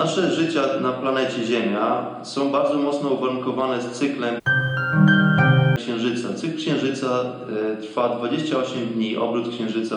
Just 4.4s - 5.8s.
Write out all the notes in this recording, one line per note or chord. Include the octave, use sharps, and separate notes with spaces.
C3 G6
F6
D#3 G3
G6
C3 G5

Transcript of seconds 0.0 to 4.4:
nasze życia na planecie Ziemia są bardzo mocno uwarunkowane z cyklem